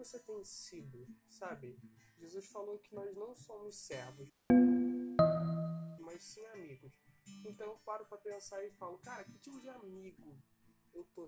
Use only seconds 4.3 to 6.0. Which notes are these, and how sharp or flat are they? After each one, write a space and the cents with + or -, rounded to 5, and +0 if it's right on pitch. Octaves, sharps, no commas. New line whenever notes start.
B3 +0 F4 +0
E3 +0 D#5 +10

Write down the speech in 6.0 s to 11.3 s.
mas sim amigos. Então eu paro para pensar e falo, cara, que tipo de amigo eu tô